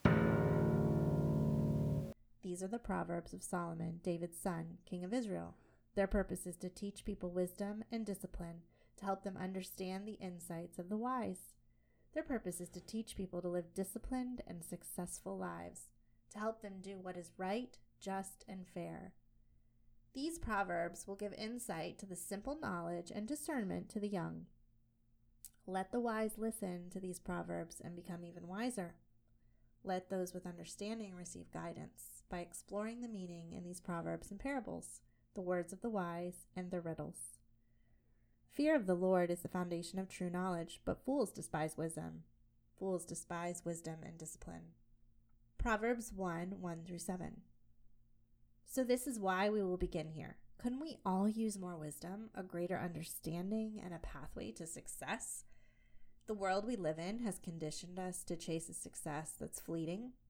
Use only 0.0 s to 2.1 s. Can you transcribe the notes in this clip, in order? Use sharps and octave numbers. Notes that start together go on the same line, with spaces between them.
D1 A1 F2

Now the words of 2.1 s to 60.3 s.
These are the Proverbs of Solomon, David's son, king of Israel. Their purpose is to teach people wisdom and discipline, to help them understand the insights of the wise. Their purpose is to teach people to live disciplined and successful lives, to help them do what is right, just, and fair. These proverbs will give insight to the simple knowledge and discernment to the young. Let the wise listen to these proverbs and become even wiser. Let those with understanding receive guidance by exploring the meaning in these proverbs and parables, the words of the wise, and their riddles. Fear of the Lord is the foundation of true knowledge, but fools despise wisdom. Fools despise wisdom and discipline. Proverbs 1 1 through 7. So, this is why we will begin here. Couldn't we all use more wisdom, a greater understanding, and a pathway to success? The world we live in has conditioned us to chase a success that's fleeting